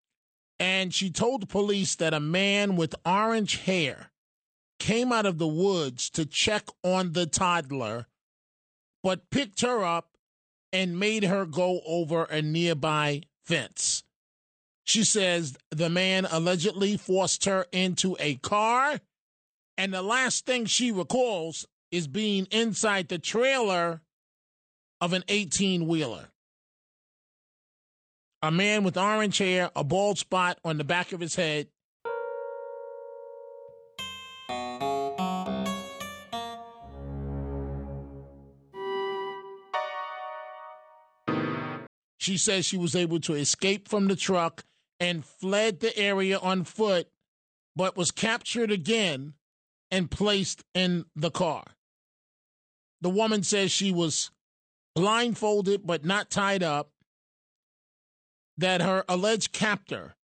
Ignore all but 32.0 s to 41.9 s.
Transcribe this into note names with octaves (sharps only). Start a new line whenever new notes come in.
A#4 B4 C#5
C5
B2
C#3
F#3
C2
C#5
D5
A#3
C#2 C#3
G4 B5
D5 D#5 F#5 A#5 C#6
A2 C3 D#3 B3 D#6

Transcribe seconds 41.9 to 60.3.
She says she was able to escape from the truck and fled the area on foot, but was captured again and placed in the car. The woman says she was blindfolded but not tied up, that her alleged captor